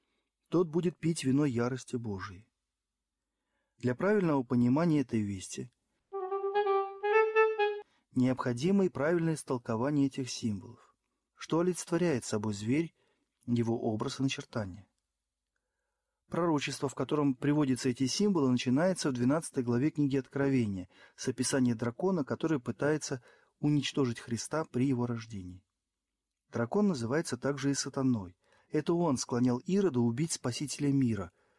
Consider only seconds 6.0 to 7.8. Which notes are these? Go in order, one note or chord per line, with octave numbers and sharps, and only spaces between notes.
G4
F#4
G4
G4
G#4
G4
G#4
A4
A4
G#4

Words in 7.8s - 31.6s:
необходимо и правильное истолкование этих символов. Что олицетворяет собой зверь, его образ и начертание? Пророчество, в котором приводятся эти символы, начинается в 12 главе книги Откровения с описания дракона, который пытается уничтожить Христа при его рождении. Дракон называется также и сатаной. Это он склонял Ирода убить Спасителя мира,